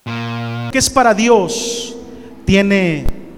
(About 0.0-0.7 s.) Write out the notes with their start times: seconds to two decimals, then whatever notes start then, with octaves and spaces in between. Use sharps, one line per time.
0.07 A#2